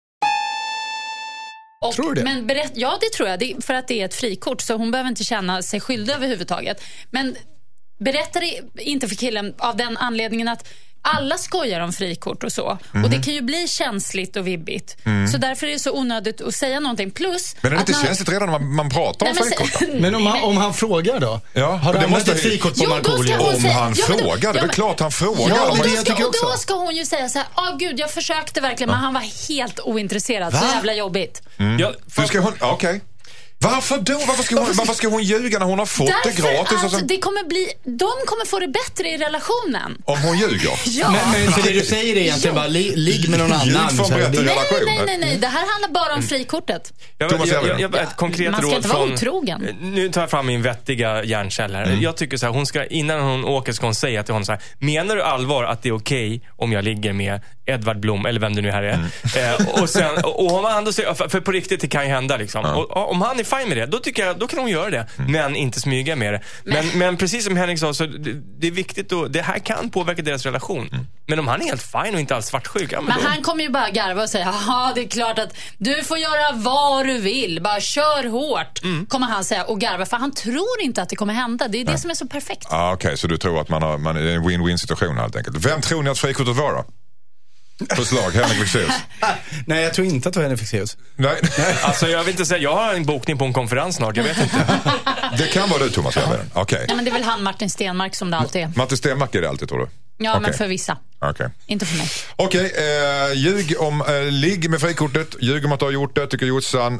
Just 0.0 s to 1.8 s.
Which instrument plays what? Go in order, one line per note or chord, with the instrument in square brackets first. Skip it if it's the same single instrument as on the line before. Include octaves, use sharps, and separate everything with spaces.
[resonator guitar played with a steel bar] G#5 [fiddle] A5